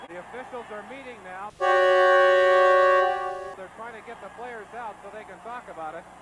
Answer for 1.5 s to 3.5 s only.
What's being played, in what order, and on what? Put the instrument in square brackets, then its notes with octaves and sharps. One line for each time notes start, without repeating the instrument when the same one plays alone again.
[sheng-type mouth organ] F#4 G4 C#5 D5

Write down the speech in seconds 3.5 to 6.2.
They're trying to get the players out so they can talk about it.